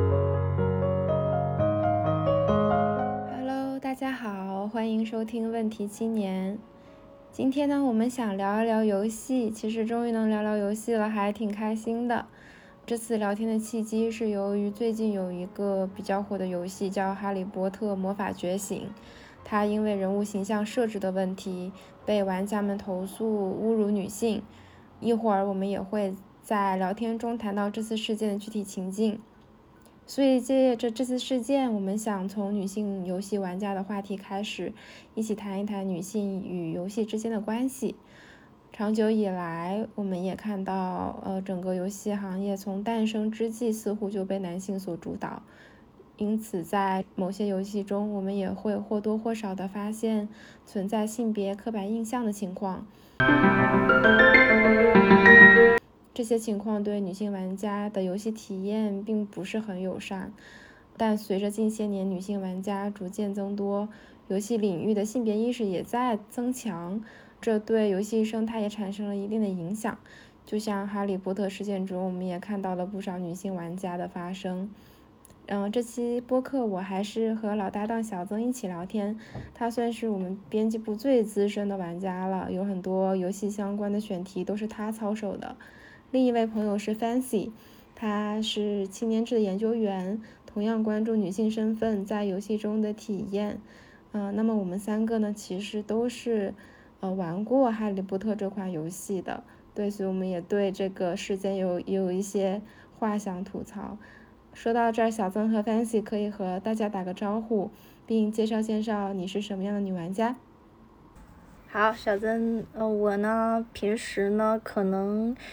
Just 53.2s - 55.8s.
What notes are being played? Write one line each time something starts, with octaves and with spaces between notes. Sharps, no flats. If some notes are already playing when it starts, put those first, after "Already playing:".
Already playing: C3 G6
D4
G3
C3
G3
C4 F6
A3 G6
C4 A6
C4 C7
A3
A3
A#3
G3
G3
A#3 A#6
G3
A#3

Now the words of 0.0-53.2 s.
欢迎收听问题青年。今天呢，我们想聊一聊游戏，其实终于能聊聊游戏了，还挺开心的。这次聊天的契机是由于最近有一个比较火的游戏叫《哈利波特魔法觉醒》。它因为人物形象设置的问题，被玩家们投诉侮辱女性。一会儿我们也会在聊天中谈到这次事件的具体情境。所以借着这次事件，我们想从女性游戏玩家的话题开始，一起谈一谈女性与游戏之间的关系。长久以来，我们也看到，呃，整个游戏行业从诞生之际似乎就被男性所主导。因此，在某些游戏中，我们也会或多或少地发现存在性别刻板印象的情况。